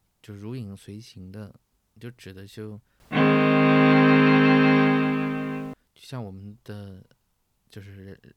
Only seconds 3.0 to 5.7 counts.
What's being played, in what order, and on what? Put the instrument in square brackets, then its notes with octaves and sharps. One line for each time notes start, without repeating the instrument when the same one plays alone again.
[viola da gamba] D#3 G#3 C4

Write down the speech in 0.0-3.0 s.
就如影随形的，就指的就